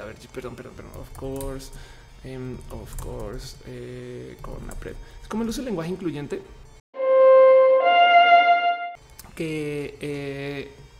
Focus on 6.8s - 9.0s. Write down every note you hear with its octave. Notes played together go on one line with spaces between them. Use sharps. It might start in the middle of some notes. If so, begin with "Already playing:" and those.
C5
F5